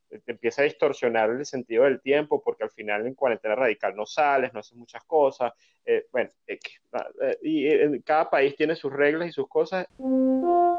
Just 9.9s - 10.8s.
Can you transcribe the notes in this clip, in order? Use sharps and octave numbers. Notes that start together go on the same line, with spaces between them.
C4
F4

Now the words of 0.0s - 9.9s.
empieza a distorsionar el sentido del tiempo porque al final en cuarentena radical no sales, no haces muchas cosas. Eh, bueno, eh, y cada país tiene sus reglas y sus cosas.